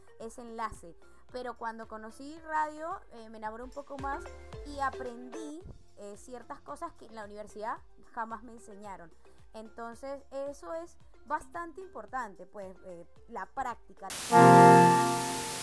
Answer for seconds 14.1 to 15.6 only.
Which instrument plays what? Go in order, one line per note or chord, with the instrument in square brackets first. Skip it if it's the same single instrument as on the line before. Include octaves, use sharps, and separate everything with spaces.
[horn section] C3 F3 A#3 A5